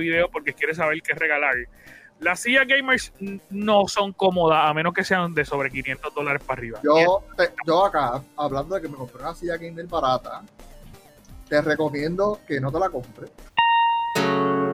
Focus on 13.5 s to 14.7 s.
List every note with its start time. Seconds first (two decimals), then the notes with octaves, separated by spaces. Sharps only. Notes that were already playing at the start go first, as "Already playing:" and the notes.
13.58 A#5
14.15 C#3 F#3 A3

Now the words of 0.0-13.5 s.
video porque quiere saber qué regalar, las sillas gamers no son cómodas a menos que sean de sobre 500 dólares para arriba. Yo, yo acá, hablando de que me compré una silla gamer barata, te recomiendo que no te la compres,